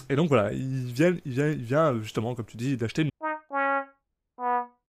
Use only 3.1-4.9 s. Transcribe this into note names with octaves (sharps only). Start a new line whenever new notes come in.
D#4
C#4
B3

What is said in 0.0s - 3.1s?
Et donc voilà, il vient, il vient, il vient justement, comme tu dis, d'acheter une